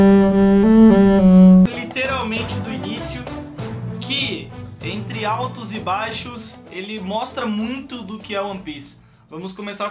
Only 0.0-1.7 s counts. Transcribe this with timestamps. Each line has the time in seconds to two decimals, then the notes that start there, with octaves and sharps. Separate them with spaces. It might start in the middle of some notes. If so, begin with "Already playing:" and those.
Already playing: G3
0.35 G3
0.63 A3
0.90 G3
1.19 F#3